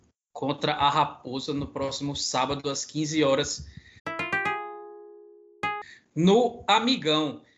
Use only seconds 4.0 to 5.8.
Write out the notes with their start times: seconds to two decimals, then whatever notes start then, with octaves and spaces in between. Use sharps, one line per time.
4.06 E4
4.19 F4
4.32 G4
4.45 G#4
5.63 G#4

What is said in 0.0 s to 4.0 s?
contra a Raposa no próximo sábado às 15 horas